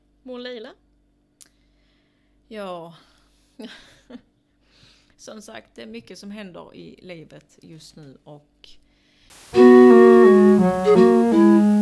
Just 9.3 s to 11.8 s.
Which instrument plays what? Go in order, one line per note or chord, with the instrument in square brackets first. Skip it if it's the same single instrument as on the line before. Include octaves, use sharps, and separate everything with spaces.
[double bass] B3 [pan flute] F#4
[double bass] A#3
G#3
F#3
[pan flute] G#4
[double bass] A#3 [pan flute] F#4
[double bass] G#3 [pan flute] E4